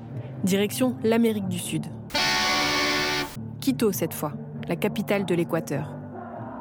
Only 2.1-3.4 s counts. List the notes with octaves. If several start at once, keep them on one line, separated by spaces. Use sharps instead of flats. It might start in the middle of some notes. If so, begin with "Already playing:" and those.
D4 F#4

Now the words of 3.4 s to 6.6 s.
Quito cette fois, la capitale de l'Équateur.